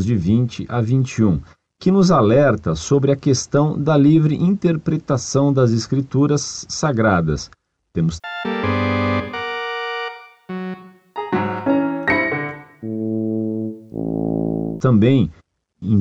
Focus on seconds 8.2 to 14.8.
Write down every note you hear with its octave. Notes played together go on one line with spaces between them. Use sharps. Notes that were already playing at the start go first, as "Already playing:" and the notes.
F5 A5
G3 A#3 A4
G2 B3 G#4 C5 D5
A#4 F#5 D6
F#3
G#4 A#5
G#2 F#3
E3 C#4 A#5
G3 C4 E4 A#6 C#7
D3
A2
A1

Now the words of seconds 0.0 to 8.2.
de 20 a 21, que nos alerta sobre a questão da livre interpretação das escrituras sagradas. Temos